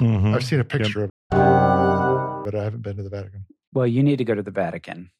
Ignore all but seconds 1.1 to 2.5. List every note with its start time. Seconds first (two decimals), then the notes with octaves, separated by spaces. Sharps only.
1.32 F#2 C3 D#3 G3 F#5